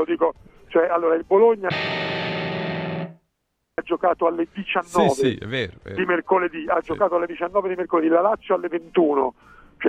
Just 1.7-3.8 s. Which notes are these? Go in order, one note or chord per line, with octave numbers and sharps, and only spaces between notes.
E3 F#3 G4 A4 A#4 D#5